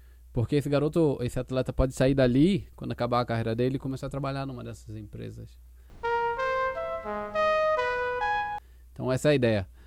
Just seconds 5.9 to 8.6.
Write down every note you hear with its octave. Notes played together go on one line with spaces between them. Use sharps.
A#4
C5
E5
G#3
D#5
B4
G#5